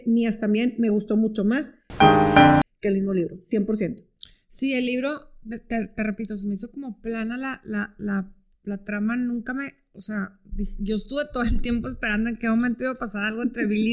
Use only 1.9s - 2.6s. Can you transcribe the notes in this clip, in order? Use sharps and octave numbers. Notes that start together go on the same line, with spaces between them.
G2 D#3 G#3 G5
F2 D3 G5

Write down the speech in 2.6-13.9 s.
que el mismo libro, 100%. Sí, el libro, te, repito, se me hizo como plana la, la, la, la, trama. Nunca me, o sea, yo estuve todo el tiempo esperando en qué momento iba a pasar algo entre Billy